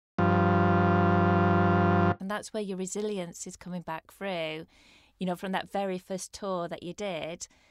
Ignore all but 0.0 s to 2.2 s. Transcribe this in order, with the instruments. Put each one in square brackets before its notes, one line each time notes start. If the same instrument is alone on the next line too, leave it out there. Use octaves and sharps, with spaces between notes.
[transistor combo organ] G2 F3